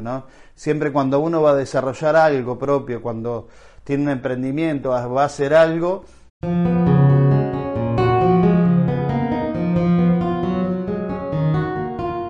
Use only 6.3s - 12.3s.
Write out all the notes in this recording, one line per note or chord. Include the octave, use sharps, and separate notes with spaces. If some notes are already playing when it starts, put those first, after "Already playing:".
F3
B3
C#3
F#4
G#3
C#4
A#2
F#4
F3
G#3
C#3
B3
A#3
D#4
F3
F3
B3
F4
F#3
F#3
G#3
C#4
D#3
F#4
A#3
F4